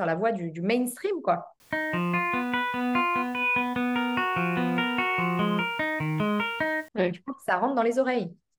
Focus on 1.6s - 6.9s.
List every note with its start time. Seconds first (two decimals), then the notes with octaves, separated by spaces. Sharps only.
1.73 D#4
1.93 F3
2.14 F4
2.33 B3
2.54 B4
2.74 B3
2.95 F4
3.16 B3
3.35 B4
3.56 B3
3.76 B3
3.96 A#4
4.17 F#4
4.36 F3
4.57 B3
4.78 A#4
4.98 F#4
5.18 F3
5.39 G#3
5.59 A#4
5.79 D#4
6.00 D#3
6.20 G#3
6.40 A#4
6.60 D#4